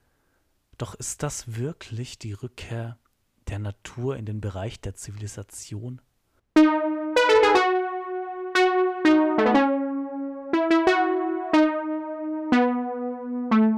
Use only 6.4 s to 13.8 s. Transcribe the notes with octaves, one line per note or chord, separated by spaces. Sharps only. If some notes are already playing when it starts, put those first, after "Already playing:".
D#4
B4
A4
G#4
F#4
F#4
D#4
A3
B3
C#4
E4
E4
F#4
D#4
B3
A3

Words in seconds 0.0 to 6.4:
Doch ist das wirklich die Rückkehr der Natur in den Bereich der Zivilisation